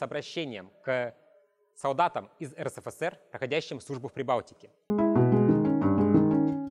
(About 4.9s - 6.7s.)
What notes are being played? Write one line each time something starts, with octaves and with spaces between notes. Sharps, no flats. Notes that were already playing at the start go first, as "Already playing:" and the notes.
Already playing: G#3
E4
B2
G#3
D#3
C#4
G2
G#3
D#3
C#4